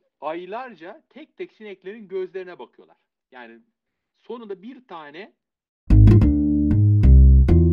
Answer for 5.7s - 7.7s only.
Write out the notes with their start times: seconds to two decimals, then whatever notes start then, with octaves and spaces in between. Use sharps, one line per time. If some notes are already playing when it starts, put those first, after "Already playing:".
5.90 G#1
6.07 G#2 F4
6.21 D2 D4
6.71 G#2
7.03 C2
7.48 E2 F4